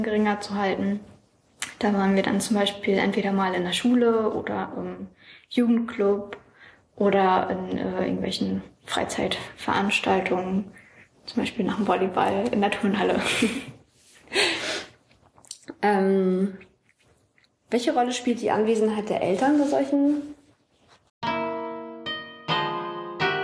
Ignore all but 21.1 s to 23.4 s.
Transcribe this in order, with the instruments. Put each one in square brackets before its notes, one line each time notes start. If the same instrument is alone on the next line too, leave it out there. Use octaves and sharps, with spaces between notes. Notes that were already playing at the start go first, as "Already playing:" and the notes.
[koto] A#3 E4
D#5
F3 G#3 B3 F4 C5 D#5
F#4 G4 A#4 E5